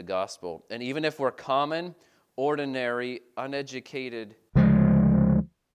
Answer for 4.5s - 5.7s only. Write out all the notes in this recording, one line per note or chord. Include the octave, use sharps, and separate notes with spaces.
D2 C#3 F3 G#3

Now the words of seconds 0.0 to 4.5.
gospel. And even if we're common, ordinary, uneducated